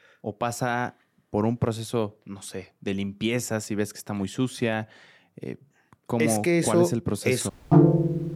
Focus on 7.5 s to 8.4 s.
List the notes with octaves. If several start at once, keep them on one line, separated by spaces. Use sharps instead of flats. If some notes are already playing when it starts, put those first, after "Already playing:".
D3 E3 F3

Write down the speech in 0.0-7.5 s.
o pasa por un proceso, no sé, de limpieza, si ves que está muy sucia. Eh, ¿cómo, es que ¿Cuál es el proceso?